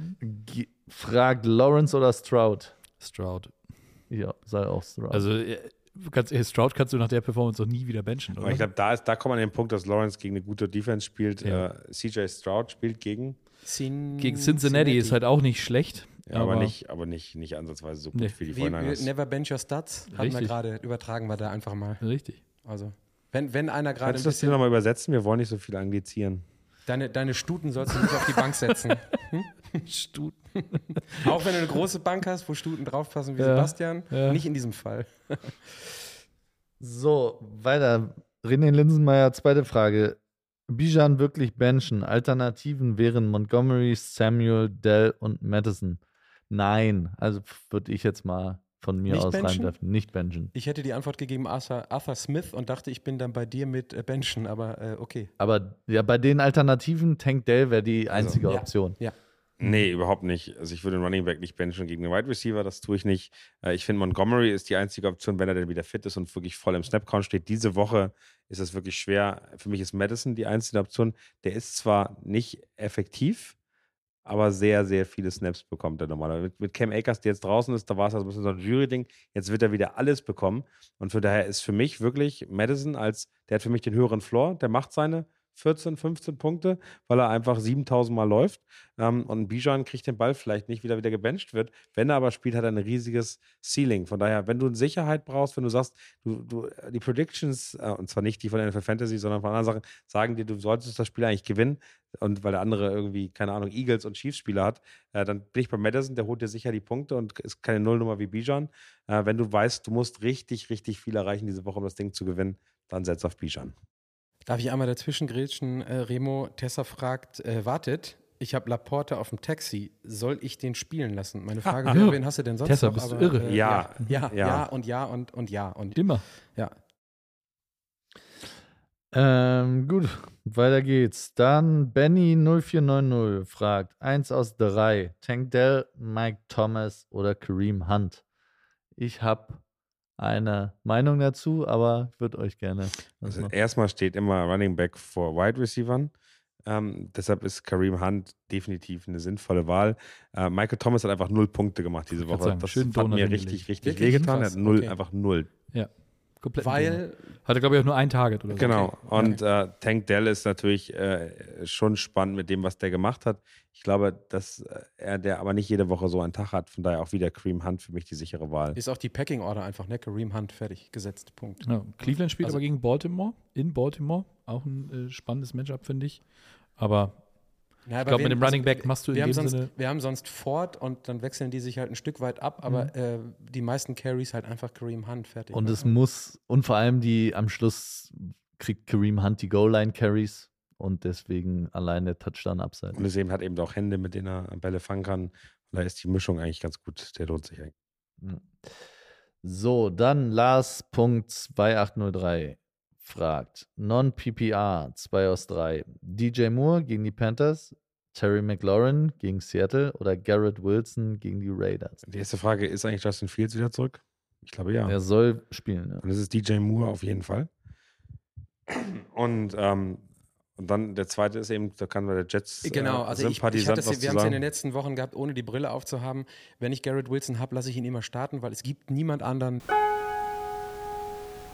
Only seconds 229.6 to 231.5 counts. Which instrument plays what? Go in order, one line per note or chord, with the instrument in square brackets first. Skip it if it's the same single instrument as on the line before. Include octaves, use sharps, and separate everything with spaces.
[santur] G#4 F#5